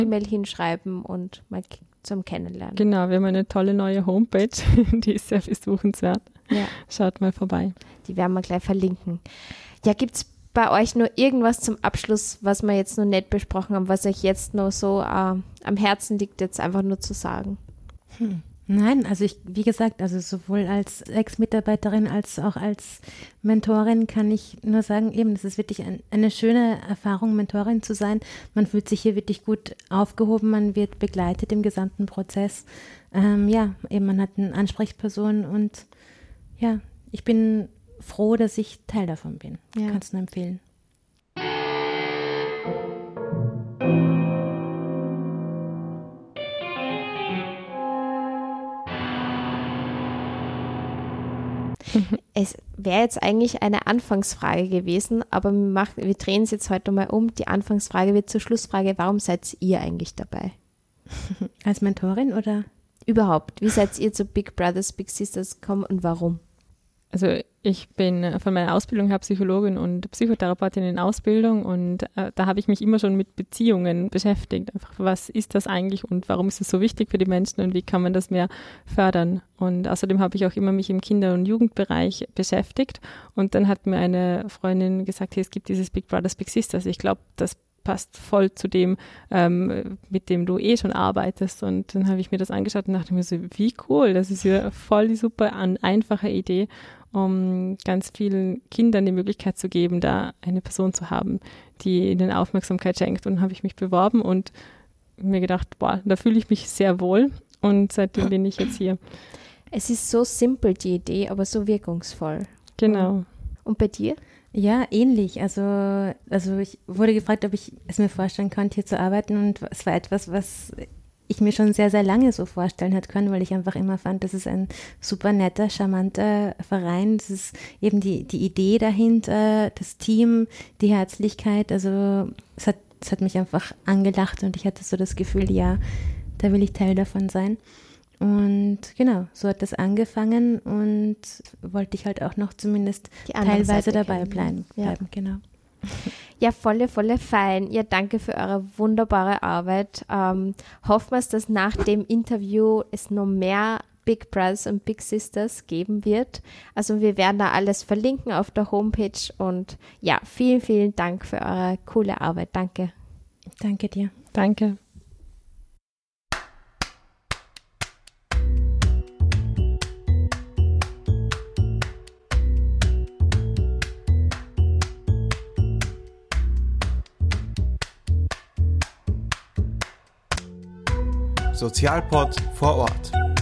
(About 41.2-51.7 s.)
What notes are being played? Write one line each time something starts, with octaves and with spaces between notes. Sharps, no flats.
F#4 A4
F3 A#3 A4
A3 A#4 C#5
A#2
A1 B2 C4 D#7
D5
F4
C4
G#4
G4
F#3
C4 G#5
F2 B2